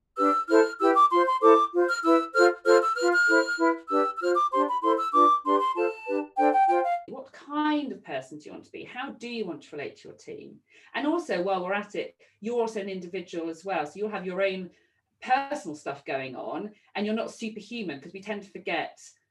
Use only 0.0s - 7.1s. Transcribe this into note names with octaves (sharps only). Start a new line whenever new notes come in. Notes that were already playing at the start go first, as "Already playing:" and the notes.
D4 G4 B4 E6
E4 A4 C5 F6
E4 G4 B4 E6
D6
F4 C5 C6
C6
E4 A4 C5 D6
F4 C5
F6
E4 B4 E6
F4 A4 C5 F6
F4 A4 C5 F6
E6
F4 B4 F6
F6
E4 A4 C5
E4 B4
D4 G4 B4 E6
E6
F4 C5 F6
D6
D4 G4 C5 C6
B5
E4 A4 C5 C6
E6
D4 F4 B4 D6
D4 G4 B4 C6
C6
F4 A4 C5 A5
D4 G4 B4
D4 A4 C5 G5
G5
F4 C5 G5
F5